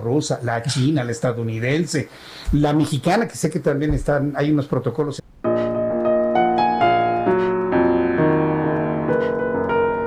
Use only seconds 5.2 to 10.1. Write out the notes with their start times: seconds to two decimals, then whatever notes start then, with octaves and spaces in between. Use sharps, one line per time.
5.44 A#1 D#5
5.75 D#5
5.90 A#2
6.05 D#5
6.35 F3 F#5
6.58 G#5
6.81 A#1 F5
7.26 F#3
7.72 F2
8.18 D#3
8.63 F#1
9.08 F#1 B4
9.39 B4
9.54 F#2
9.69 A#4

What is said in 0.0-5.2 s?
rusa, la china, la estadounidense, la mexicana, que sé que también están, hay unos protocolos